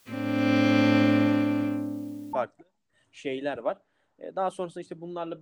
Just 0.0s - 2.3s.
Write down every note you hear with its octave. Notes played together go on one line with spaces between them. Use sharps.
A2 C4 D4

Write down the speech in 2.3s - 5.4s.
farklı şeyler var. E, daha sonrasında işte bunlarla